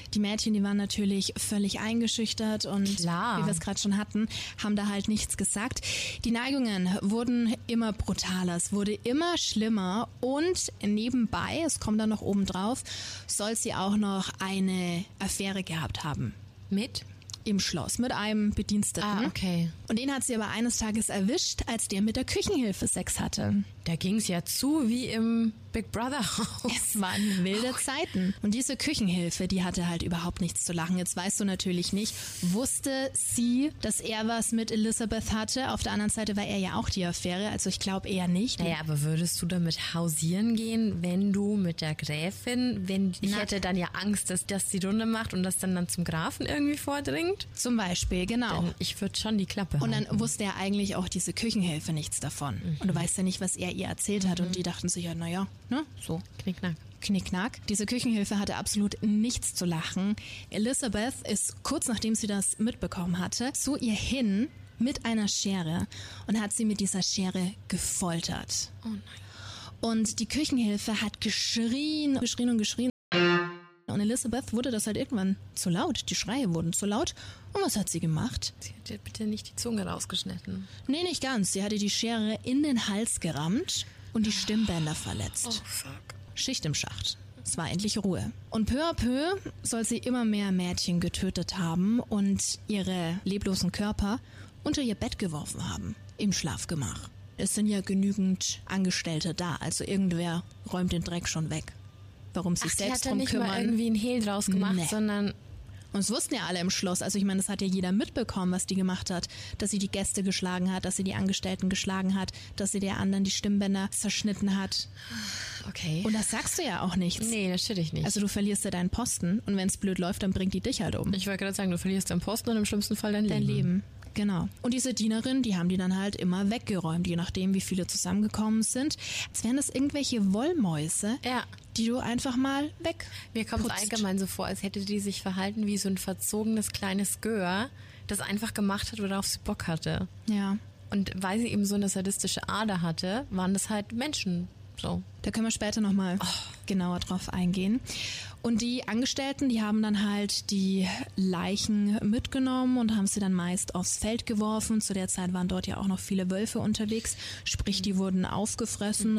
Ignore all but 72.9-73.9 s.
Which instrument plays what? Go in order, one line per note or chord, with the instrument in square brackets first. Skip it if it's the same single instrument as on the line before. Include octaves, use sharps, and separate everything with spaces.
[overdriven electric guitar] F3